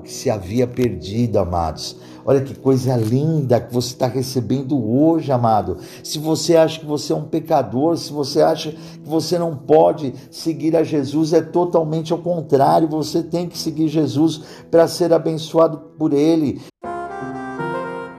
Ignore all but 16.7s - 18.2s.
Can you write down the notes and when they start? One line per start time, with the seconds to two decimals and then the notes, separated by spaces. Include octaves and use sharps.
16.83 C#2 F4
17.09 G4
17.21 C3
17.34 G4
17.58 F3 A#4
17.74 C5
17.83 A#4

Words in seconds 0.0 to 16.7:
que se havia perdido, amados. Olha que coisa linda que você está recebendo hoje, amado. Se você acha que você é um pecador, se você acha que você não pode seguir a Jesus, é totalmente ao contrário. Você tem que seguir Jesus para ser abençoado por Ele.